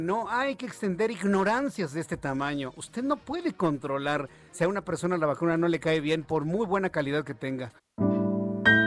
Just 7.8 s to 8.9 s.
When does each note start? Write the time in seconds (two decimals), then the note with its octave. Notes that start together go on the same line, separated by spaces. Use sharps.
7.98 A2 G3 D4
8.65 A2 A3 G6 A#6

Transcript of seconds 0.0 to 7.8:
No hay que extender ignorancias de este tamaño. Usted no puede controlar si a una persona la vacuna no le cae bien, por muy buena calidad que tenga.